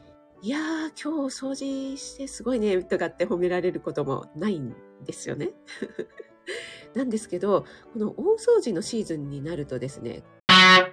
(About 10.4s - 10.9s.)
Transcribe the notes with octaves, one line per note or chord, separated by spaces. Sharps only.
F#3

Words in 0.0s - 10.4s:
いやー、今日掃除してすごいね、とかって褒められることもないんですよね。なんですけど、この大掃除のシーズンになるとですね、